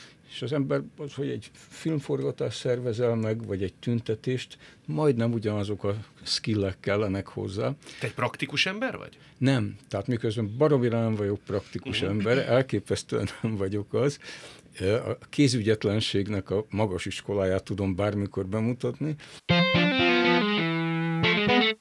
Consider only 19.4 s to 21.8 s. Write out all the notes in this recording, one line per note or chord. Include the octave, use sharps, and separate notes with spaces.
F3 C5
F3 D4
C4
F3
B3
B3
G#3
E3
F3 A3
G#3
G#3 B3
A3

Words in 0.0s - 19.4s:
És az ember, az, hogy egy filmforgatást szervezel meg, vagy egy tüntetést, majdnem ugyanazok a skillek kellenek hozzá. Te egy praktikus ember vagy? Nem. Tehát miközben baromira nem vagyok praktikus uh-huh. ember, elképesztően nem vagyok az. A kézügyetlenségnek a magas iskoláját tudom bármikor bemutatni,